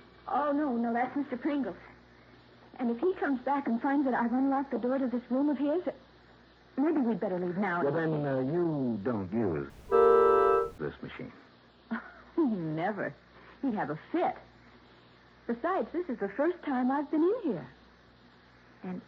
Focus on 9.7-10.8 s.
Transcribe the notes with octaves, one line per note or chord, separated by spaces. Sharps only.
A#2 A#3 G4 A4 B5 E6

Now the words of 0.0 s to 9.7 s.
Oh, no, no, that's Mr. Pringle's. And if he comes back and finds that I've unlocked the door to this room of his, maybe we'd better leave now. Well, then uh, you don't use